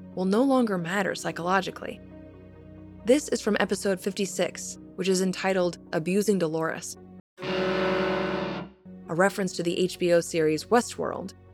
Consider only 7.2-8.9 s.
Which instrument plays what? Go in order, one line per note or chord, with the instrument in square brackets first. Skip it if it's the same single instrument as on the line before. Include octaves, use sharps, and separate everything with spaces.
[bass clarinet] C2 [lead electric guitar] C#3 F3 [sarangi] F#3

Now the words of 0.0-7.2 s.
will no longer matter psychologically. This is from episode 56, which is entitled Abusing Dolores,